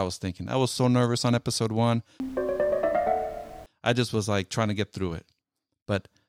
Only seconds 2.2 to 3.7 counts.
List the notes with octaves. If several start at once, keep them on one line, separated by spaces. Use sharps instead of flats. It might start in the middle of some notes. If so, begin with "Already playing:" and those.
Already playing: C4
F#4 C5 D5
C#5
F#4 C5 D5
C#5 D#5
D#4 D5 E5
D#5 F5
A4 E5 F#5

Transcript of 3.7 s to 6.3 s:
I just was like trying to get through it. But